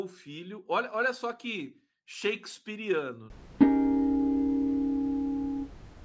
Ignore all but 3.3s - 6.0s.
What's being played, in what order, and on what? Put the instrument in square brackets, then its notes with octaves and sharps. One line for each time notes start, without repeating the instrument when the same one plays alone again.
[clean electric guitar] C#4 D#4 G4 G#4 A#4 D#5